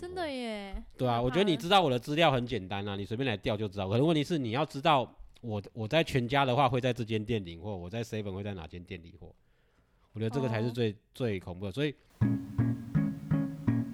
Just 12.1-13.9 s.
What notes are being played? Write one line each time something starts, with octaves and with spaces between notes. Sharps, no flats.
A#2 G#3 C#4
A#2 A#3 C#4
D#3 G#3 C#4
D#3 G#3 C#4
A#2 A#3 C#4